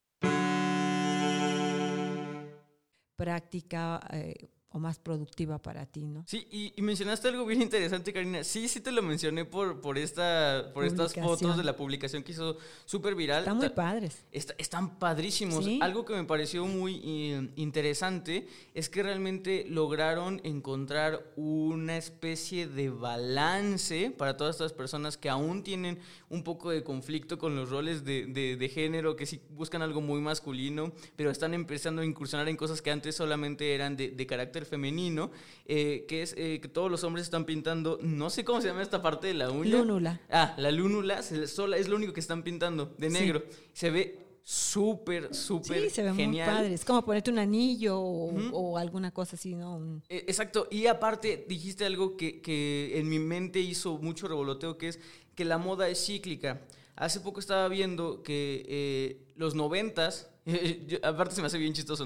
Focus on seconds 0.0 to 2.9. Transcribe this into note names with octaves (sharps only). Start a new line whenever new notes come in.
D3 F#3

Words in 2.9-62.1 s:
práctica. Eh, o más productiva para ti, ¿no? Sí, y, mencionaste algo bien interesante, Karina. Sí, sí te lo mencioné por, por, esta, por estas fotos de la publicación que hizo súper viral. Están muy padres. están padrísimos. Algo que me pareció muy eh, interesante es que realmente lograron encontrar una especie de balance para todas estas personas que aún tienen un poco de conflicto con los roles de, de género, que sí buscan algo muy masculino, pero están empezando a incursionar en cosas que antes solamente eran de, carácter carácter femenino, eh, que es eh, que todos los hombres están pintando, no sé cómo se llama esta parte de la uña. Lúnula. Ah, la lúnula, sola, es lo único que están pintando, de Sí. negro. Se ve súper, súper Sí, se ve genial. muy padre. Es como ponerte un anillo o, o alguna cosa así, ¿no? Eh, Exacto, y aparte dijiste algo que, que en mi mente hizo mucho revoloteo, que es que la moda es cíclica. Hace poco estaba viendo que eh, los noventas, yo- aparte se me hace bien chistoso,